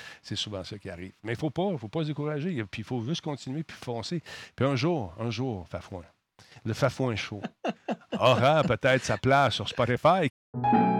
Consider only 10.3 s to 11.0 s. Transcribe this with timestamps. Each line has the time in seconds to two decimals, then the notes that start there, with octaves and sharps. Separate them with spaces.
10.54 B2
10.64 G#5
10.72 F#3 A3 G5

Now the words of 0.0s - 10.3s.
C'est souvent ça qui arrive. Mais il ne faut pas, faut pas se décourager. Puis il faut juste continuer, puis foncer. Puis un jour, un jour, Fafouin, le Fafouin chaud aura peut-être sa place sur Spotify.